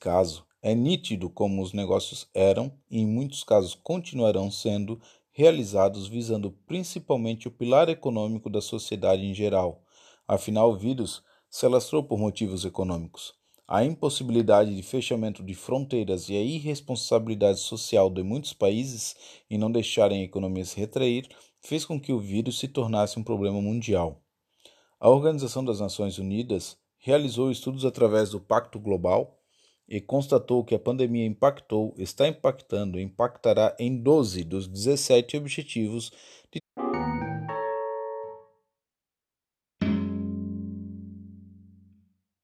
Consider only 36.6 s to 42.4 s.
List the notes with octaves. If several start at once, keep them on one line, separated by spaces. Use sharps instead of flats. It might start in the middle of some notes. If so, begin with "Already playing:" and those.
B3 C#4 F4 G4 G#4
D#2 B3 F#5 A#5 C#7
A2 D#3 G5
A4 C#5 A5 A#5 C#6
F#2 G#3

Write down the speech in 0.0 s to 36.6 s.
caso, é nítido como os negócios eram e, em muitos casos, continuarão sendo realizados visando principalmente o pilar econômico da sociedade em geral. Afinal, o vírus se alastrou por motivos econômicos. A impossibilidade de fechamento de fronteiras e a irresponsabilidade social de muitos países em não deixarem a economia se retrair fez com que o vírus se tornasse um problema mundial. A Organização das Nações Unidas realizou estudos através do Pacto Global e constatou que a pandemia impactou, está impactando e impactará em 12 dos 17 Objetivos de